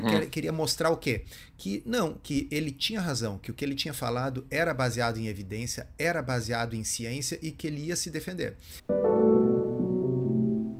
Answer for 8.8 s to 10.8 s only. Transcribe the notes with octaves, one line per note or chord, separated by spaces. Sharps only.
G3 B4 D5
F#4 A4
A2
F#4 A4
B2
B2
F#3
C3
A2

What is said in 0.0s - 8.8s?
quer, queria mostrar o quê? Que não, que ele tinha razão, que o que ele tinha falado era baseado em evidência, era baseado em ciência e que ele ia se defender.